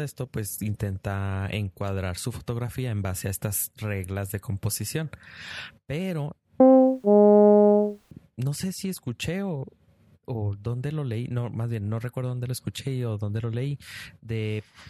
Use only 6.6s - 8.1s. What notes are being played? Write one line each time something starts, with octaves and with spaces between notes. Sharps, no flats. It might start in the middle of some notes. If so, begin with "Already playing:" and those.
Already playing: C4
G#3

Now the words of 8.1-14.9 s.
no sé si escuché o, o dónde lo leí, no, más bien no recuerdo dónde lo escuché o dónde lo leí, de